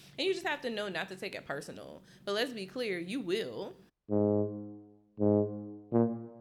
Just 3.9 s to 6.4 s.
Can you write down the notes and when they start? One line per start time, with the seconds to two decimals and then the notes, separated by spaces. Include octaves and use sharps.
4.10 G#2
5.19 G#2
5.92 A#2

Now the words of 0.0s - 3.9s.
and you just have to know not to take it personal. But let's be clear, you will